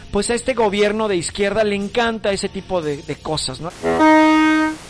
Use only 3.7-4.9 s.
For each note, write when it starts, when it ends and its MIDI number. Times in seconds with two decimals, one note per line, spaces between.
3.83 3.97 40
3.99 4.69 63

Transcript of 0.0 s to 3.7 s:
pues a este gobierno de izquierda le encanta ese tipo de, cosas, ¿no?